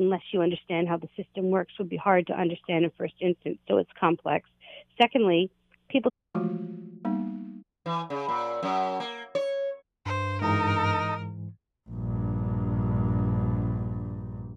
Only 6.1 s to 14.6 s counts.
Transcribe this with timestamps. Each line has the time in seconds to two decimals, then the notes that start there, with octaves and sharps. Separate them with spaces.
6.35 E3 F3 G#3 A3 F4 F#4
7.05 G3 A#3 B3 D#4
7.86 E3
8.10 C#3
8.28 A#2
8.63 F#2
9.00 A#3
9.35 C#5
10.06 G2 C5
10.42 G#2 E3 D#4 A#4 D#5
11.89 A#1 G2